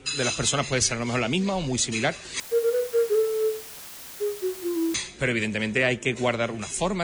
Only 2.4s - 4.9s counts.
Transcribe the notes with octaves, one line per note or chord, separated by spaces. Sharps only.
A#4
A#4
B4
A#4
G#4
A4
G#4
F#4
F4
E4